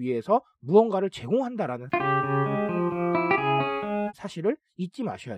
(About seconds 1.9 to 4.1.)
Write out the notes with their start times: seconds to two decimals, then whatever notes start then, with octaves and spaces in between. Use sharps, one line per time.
1.93 F4
2.00 C#3 G4
2.23 C#3
2.46 G#3
2.69 F3
2.92 F3
3.15 E4
3.31 G4
3.37 C#3 G#4
3.60 C#4
3.83 G#3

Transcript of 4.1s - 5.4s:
사실을 잊지 마셔야